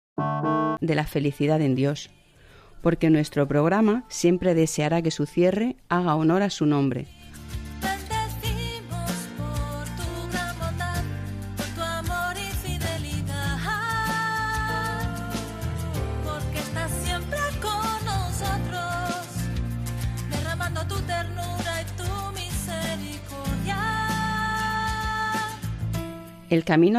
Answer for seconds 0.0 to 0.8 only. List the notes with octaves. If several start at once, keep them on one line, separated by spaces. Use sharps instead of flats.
D3 A3
D#3 A3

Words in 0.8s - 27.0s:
de la felicidad en Dios, porque nuestro programa siempre deseará que su cierre haga honor a su nombre. El camino